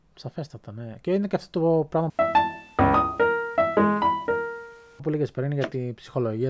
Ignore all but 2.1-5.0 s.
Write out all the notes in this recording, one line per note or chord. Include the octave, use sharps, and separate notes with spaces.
E5
A5
C#2
D#6
A#4
E5
G#3
B5
A#4